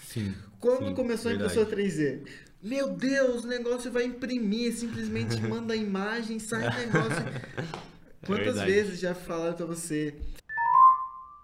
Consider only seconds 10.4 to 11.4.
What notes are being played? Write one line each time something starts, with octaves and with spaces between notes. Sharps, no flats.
A6
A#5
B5
C6
D6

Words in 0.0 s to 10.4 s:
Sim. Quando sim, começou verdade. a impressora 3D? Meu Deus, o negócio vai imprimir, simplesmente manda a imagem, sai o negócio. Quantas verdade. vezes já falaram pra você?